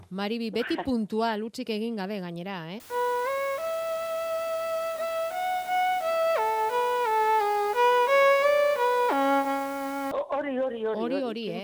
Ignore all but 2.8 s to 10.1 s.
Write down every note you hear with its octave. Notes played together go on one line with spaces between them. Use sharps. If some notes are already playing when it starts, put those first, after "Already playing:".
B4
C#5
E5
E5
F#5
F#5
E5
A4
B4
A4
G#4
B4
C#5
D5
B4
C#4
C#4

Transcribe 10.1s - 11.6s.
Hori, hori, hori. Hori, hori, eh?